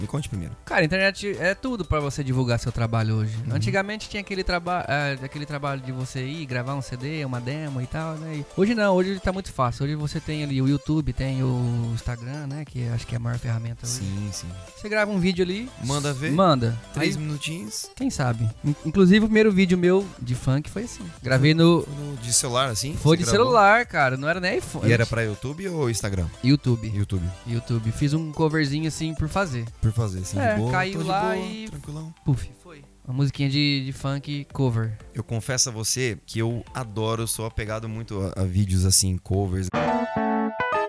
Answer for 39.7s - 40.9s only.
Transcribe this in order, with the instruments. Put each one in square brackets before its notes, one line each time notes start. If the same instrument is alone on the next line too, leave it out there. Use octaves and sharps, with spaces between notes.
[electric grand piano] A1 D#2 D5 [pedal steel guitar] A#3 B3
[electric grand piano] E5 F#5 A5
[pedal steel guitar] A3 C#4
B4
[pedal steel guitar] E4 A5 D#6 [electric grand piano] G#4 D#5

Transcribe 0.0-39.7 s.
Me conte primeiro. Cara, a internet é tudo pra você divulgar seu trabalho hoje. Uhum. Antigamente tinha aquele, traba é, aquele trabalho de você ir gravar um CD, uma demo e tal, né? E hoje não, hoje tá muito fácil. Hoje você tem ali o YouTube, tem o Instagram, né? Que acho que é a maior ferramenta hoje. Sim, sim. Você grava um vídeo ali, Manda ver. manda. Três Aí, minutinhos. quem sabe? In- Inclusive o primeiro vídeo meu de funk foi assim. Gravei no. No- de celular, assim? Foi de gravou? celular, cara, não era nem iPhone. E era pra YouTube ou Instagram? YouTube. YouTube. YouTube. Fiz um coverzinho assim por fazer. Por fazer, assim, É, de boa. Caiu tô de lá boa, e- Tranquilão. Puf, foi. Uma musiquinha de, de funk cover. Eu confesso a você que eu adoro, sou apegado muito a, a vídeos assim, covers,